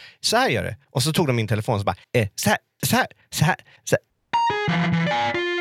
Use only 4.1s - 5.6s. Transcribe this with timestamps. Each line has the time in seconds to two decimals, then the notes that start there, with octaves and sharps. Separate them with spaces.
4.34 A#5
4.50 G#4
4.68 E3 F3
4.93 E3
5.07 D5 G#5
5.35 F4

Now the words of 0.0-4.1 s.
så här gör det. Och så tog de min telefon och så bara, eh, så här, så här, så här. Så